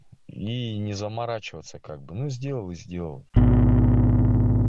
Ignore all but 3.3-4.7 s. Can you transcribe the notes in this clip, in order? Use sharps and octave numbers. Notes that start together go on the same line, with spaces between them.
G#1 B2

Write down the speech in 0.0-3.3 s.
и не заморачиваться как бы. Ну, сделал и сделал.